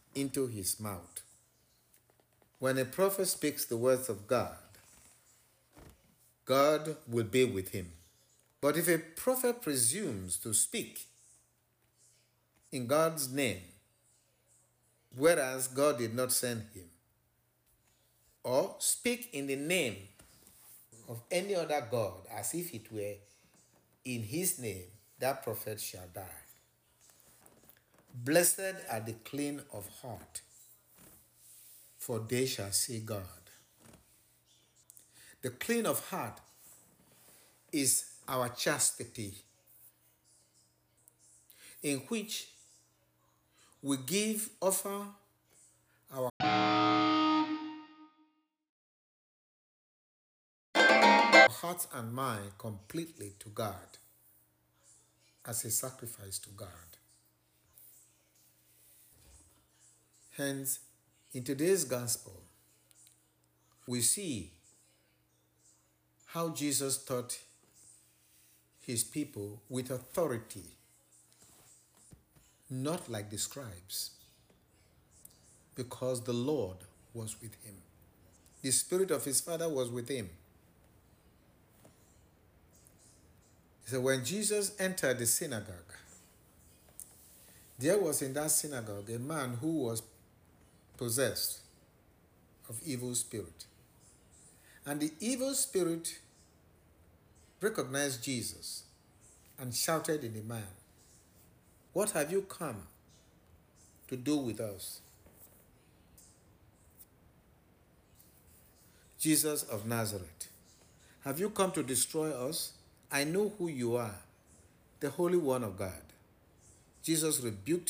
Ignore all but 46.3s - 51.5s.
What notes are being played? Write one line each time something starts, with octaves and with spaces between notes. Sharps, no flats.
D#4 F#5
D4 F4 F#4 A4 C5
A3 C4 D5
G#3 C#4 A#4
A#3
C5 D5 E5 F5 G5